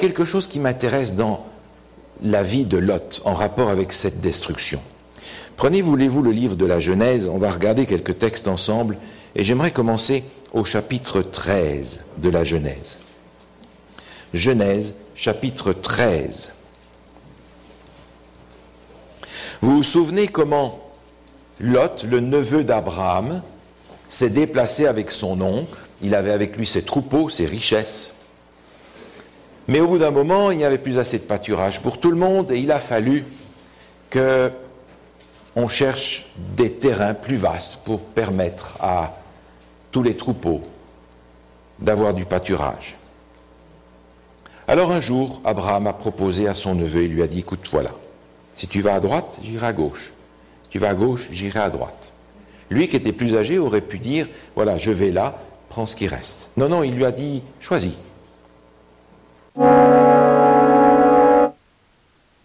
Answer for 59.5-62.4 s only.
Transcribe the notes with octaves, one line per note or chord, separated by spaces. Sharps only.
D3 B3 C#4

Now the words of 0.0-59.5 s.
quelque chose qui m'intéresse dans la vie de Lot en rapport avec cette destruction. Prenez, voulez-vous, le livre de la Genèse, on va regarder quelques textes ensemble, et j'aimerais commencer au chapitre 13 de la Genèse. Genèse, chapitre 13. Vous vous souvenez comment Lot, le neveu d'Abraham, s'est déplacé avec son oncle, il avait avec lui ses troupeaux, ses richesses, mais au bout d'un moment, il n'y avait plus assez de pâturage pour tout le monde et il a fallu que on cherche des terrains plus vastes pour permettre à tous les troupeaux d'avoir du pâturage. Alors un jour, Abraham a proposé à son neveu, il lui a dit, écoute, voilà, si tu vas à droite, j'irai à gauche. Tu vas à gauche, j'irai à droite. Lui qui était plus âgé aurait pu dire, voilà, je vais là, prends ce qui reste. Non, non, il lui a dit, choisis.